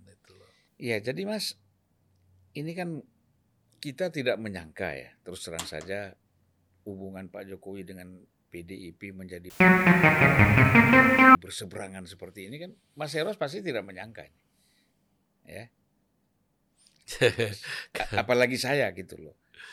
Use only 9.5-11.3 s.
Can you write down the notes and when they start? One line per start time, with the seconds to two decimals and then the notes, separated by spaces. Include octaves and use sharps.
9.60 F#3
9.86 F3
10.03 D#3
10.21 C#3
10.39 G#2
10.57 C3
10.75 A#3
10.93 C4
11.18 C4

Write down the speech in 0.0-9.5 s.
itu loh. Iya, jadi Mas, ini kan kita tidak menyangka ya, terus terang saja hubungan Pak Jokowi dengan PDIP menjadi